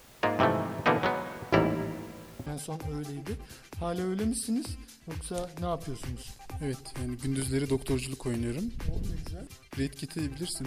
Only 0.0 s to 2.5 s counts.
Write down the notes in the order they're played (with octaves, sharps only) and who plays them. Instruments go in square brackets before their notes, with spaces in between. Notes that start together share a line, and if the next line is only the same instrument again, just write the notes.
[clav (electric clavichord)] G#2 G#3 A#3 F4
G#2 C3 E3 F3 A3
B2 D3 E3 A#3 B3 D#4
F#3 G#3 B3
A1 D#2 G#2 G3 E4 A#5